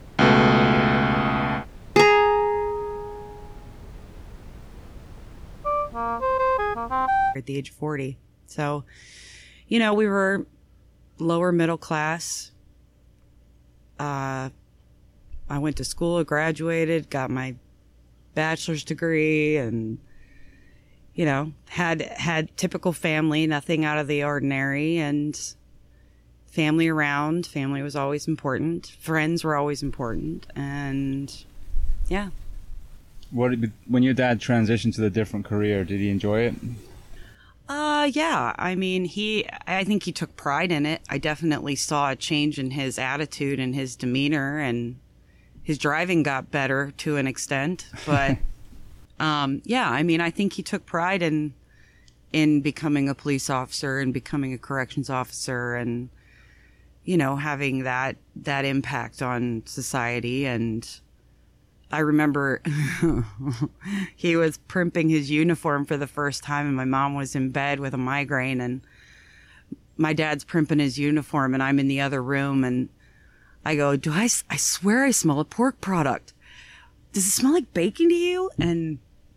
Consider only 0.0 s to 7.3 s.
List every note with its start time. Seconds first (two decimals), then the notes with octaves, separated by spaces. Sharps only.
0.19 C#2 B2 A3
1.96 G#4 A#5
5.65 D5
5.95 A#3
6.21 C5
6.39 C5
6.59 G#4
6.76 A#3
6.90 C4
7.08 G5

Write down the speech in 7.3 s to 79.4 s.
at the age of 40. So, you know, we were lower middle class. Uh, I went to school, graduated, got my bachelor's degree and you know, had had typical family, nothing out of the ordinary and family around. Family was always important. Friends were always important and yeah. What when your dad transitioned to the different career, did he enjoy it? Uh, yeah. I mean, he, I think he took pride in it. I definitely saw a change in his attitude and his demeanor and his driving got better to an extent, but, um, yeah, I mean, I think he took pride in, in becoming a police officer and becoming a corrections officer and, you know, having that, that impact on society and, I remember he was primping his uniform for the first time and my mom was in bed with a migraine and my dad's primping his uniform and I'm in the other room and I go, do I, I swear I smell a pork product. Does it smell like bacon to you? And